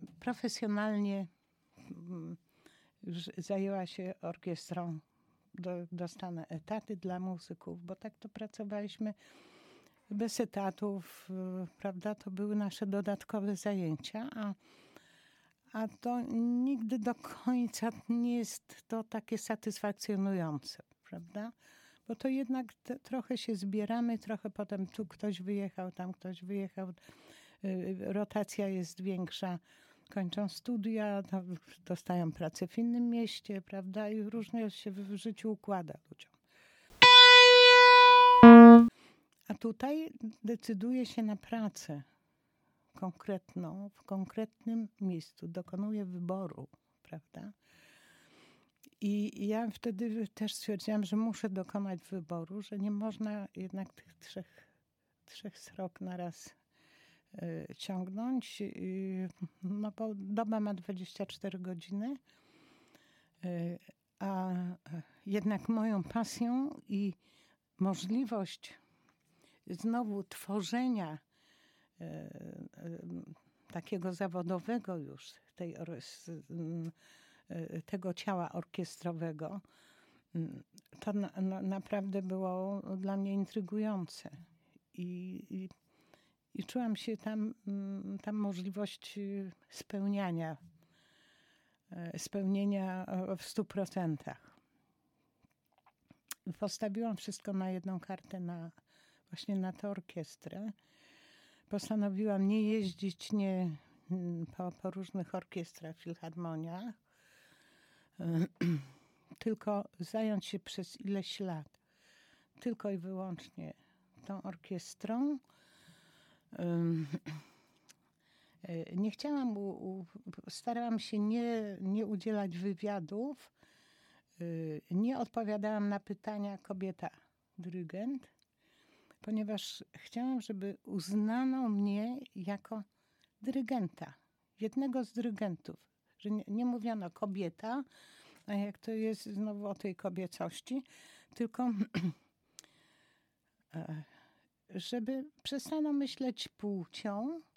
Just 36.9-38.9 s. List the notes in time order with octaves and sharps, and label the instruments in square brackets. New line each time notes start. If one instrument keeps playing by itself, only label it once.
[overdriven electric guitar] B4
[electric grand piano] A#3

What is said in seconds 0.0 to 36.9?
profesjonalnie mm, zajęła się orkiestrą do, dostanę etaty dla muzyków, bo tak to pracowaliśmy bez etatów, prawda? To były nasze dodatkowe zajęcia, a, a to nigdy do końca nie jest to takie satysfakcjonujące, prawda? Bo to jednak te, trochę się zbieramy, trochę potem tu ktoś wyjechał, tam ktoś wyjechał, y, rotacja jest większa kończą studia, dostają pracę w innym mieście, prawda? I różnie się w życiu układa ludziom.